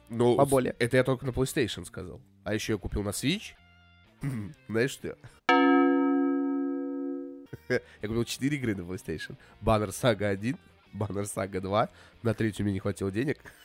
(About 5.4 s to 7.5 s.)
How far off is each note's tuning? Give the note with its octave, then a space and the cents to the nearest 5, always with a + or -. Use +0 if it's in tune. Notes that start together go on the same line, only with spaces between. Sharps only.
C#4 +0 F4 +0 B4 +0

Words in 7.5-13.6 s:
я купил 4 игры на PlayStation. Banner Saga 1, Banner Saga 2. На третью мне не хватило денег,